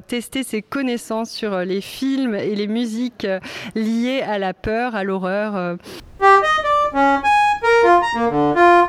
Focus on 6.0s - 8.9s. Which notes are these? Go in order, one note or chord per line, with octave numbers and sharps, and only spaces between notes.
G4
D#5
D5
C#4
G#5
A#4
F4
A#5
A#3
D3
F4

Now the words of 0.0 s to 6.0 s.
tester ses connaissances sur euh, les films et les musiques liées à la peur, à l'horreur,